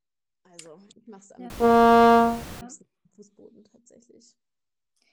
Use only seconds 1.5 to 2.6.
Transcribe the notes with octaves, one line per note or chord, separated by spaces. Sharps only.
A#3